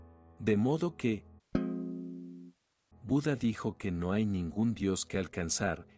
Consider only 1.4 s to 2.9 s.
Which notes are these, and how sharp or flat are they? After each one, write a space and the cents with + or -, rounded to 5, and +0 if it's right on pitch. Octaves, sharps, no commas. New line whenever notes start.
F3 +30 G#3 +15 C4 +0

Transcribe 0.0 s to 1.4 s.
De modo que,